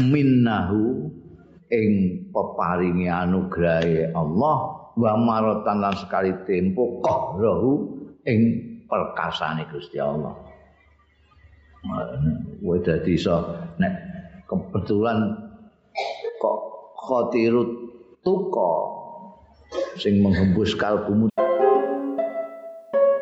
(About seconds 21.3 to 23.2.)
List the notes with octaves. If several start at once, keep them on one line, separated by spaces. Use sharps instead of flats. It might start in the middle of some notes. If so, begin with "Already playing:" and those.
F4 C5 E5
G4 G#4 C5
C#4
E5
C#5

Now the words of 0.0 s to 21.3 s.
minnahu ing peparingi anugrahe Allah wa marratan lan sekali tempo qahrahu ing perkasane Gusti Allah. Wae dadi iso nek kebetulan kok khotirut tuko sing menghembus kalbumu